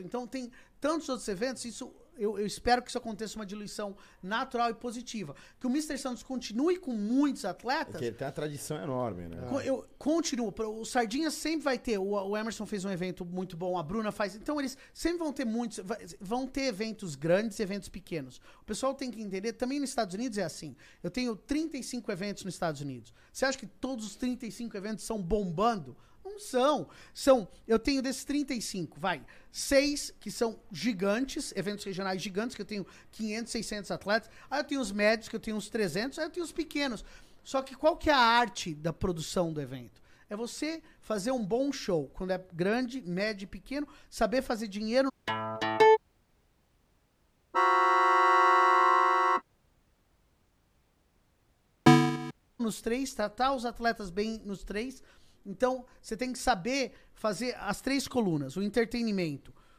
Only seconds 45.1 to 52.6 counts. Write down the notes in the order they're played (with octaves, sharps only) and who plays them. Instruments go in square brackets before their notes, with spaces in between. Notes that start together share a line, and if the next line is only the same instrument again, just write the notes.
[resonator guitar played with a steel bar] A2
A2
A4
[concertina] F4 F#4 C5 A#5 B5 E6
[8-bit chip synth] D3 B3 E4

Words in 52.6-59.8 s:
nos três, tratar os atletas bem nos três. Então, você tem que saber fazer as três colunas: o entretenimento,